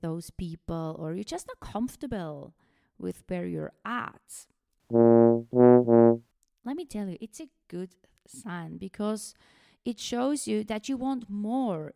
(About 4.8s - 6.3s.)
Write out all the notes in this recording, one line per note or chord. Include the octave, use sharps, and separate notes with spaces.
A#2
B2
A#2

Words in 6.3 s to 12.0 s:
let me tell you, it's a good sign because it shows you that you want more.